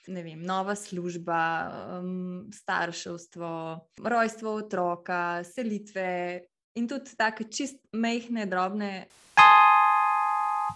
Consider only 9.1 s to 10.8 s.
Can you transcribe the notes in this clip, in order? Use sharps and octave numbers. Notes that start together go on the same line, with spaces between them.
G#5 A5 C6 D#6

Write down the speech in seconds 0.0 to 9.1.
Vem, nova služba, um, starševstvo, rojstvo otroka, selitve in tudi tako čist mehne, drobne